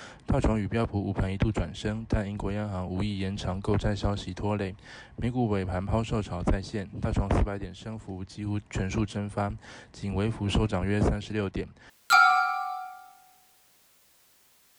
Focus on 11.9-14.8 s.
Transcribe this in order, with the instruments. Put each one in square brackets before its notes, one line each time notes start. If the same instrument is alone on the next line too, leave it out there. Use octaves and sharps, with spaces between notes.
[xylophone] F#5 G5 D6 E6 F6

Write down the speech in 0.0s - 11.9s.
道琼与标普五盘一度转升，但英国央行无意延长购债消息拖累，美股尾盘抛售潮再现，道琼四百点升幅几乎全数蒸发，仅微幅收涨约三十六点。